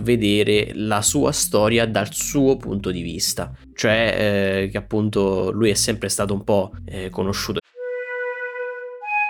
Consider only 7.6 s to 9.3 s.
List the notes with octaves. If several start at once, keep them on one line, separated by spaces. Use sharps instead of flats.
B4
G#5